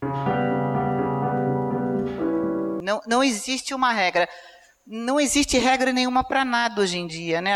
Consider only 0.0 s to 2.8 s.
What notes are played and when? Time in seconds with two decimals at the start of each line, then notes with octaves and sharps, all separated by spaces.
0.02 C#3
0.26 G3 B3 G4
0.50 C#3
0.75 G3 B3 G4
0.98 C#3
1.22 G3 B3 G4
1.47 C#3
1.70 G3 B3 G4
1.95 G3
2.18 C#4 E4 G4 B4
2.43 G3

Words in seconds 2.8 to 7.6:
Não, não existe uma regra. Não existe regra nenhuma para nada hoje em dia, né?